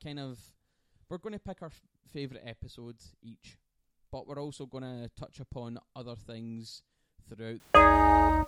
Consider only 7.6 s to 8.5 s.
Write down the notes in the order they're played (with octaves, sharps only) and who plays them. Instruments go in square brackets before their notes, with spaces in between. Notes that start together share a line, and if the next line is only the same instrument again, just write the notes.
[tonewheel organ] A1 D#2 [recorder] D#4 [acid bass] G#4 [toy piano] D5 D#6